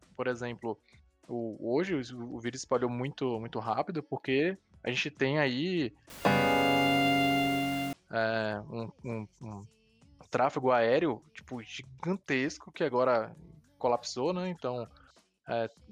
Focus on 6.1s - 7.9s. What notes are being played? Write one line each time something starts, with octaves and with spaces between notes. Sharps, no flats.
F#1 G3 G#3 B3 C#4 F5